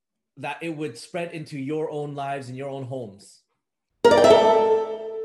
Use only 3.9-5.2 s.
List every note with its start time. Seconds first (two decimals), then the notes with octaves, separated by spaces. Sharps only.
4.04 A#4
4.11 D5
4.17 G5
4.24 E5
4.30 A4